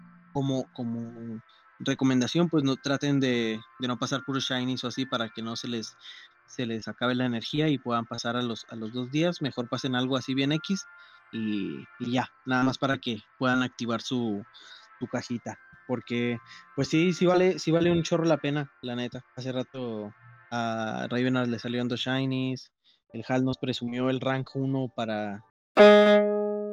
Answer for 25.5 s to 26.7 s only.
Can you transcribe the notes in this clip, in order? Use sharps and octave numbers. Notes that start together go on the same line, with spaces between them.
G#3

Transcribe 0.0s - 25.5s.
como, como recomendación, pues no traten de, de no pasar puros shinies o así para que no se les, se les acabe la energía y puedan pasar a los, a los dos días. Mejor pasen algo así bien X y, ya, nada más para que puedan activar su, cajita. Porque, pues sí, sí vale, sí vale un chorro la pena, la neta. Hace rato a Ravenard le salieron dos shinies. el HAL nos presumió el rank 1 para...